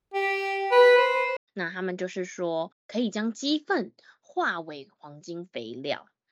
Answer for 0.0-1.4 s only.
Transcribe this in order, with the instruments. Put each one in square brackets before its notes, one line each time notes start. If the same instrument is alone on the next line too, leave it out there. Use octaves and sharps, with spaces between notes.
[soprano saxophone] G4
B4
C5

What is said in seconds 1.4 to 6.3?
那他们就是说，可以将鸡粪化为黄金肥料，